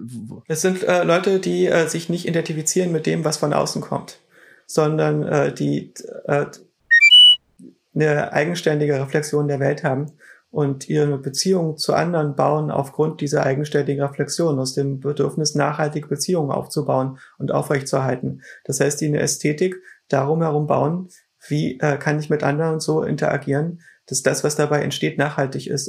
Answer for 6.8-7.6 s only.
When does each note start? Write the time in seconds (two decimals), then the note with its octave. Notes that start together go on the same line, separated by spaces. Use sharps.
6.91 A#6
7.01 D7
7.11 F#7